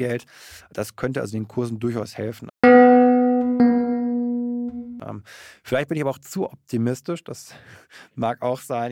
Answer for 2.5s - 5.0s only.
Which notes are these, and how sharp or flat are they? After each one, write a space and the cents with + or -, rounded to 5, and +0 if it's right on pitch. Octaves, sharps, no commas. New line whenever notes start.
B3 +10
B3 -40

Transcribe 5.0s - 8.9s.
Ähm, vielleicht bin ich aber auch zu optimistisch, das mag auch sein.